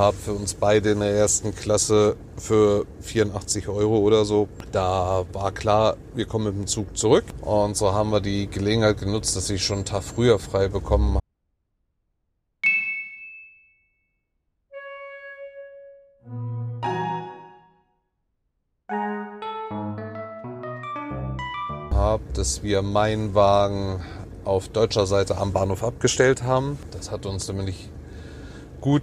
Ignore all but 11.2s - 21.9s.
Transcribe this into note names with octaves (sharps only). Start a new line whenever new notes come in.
C#7 E7
C#5
A#2 B3
E3 G3 F#4 G#5 A#5
G#3 F#5 G#5 A#5
A4
G#2
A3
E5
B2
D#5
D6
D4
C2
B5
D6
D2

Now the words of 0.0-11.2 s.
habe für uns beide in der ersten Klasse für 84 Euro oder so. Da war klar, wir kommen mit dem Zug zurück. Und so haben wir die Gelegenheit genutzt, dass ich schon einen Tag früher frei bekommen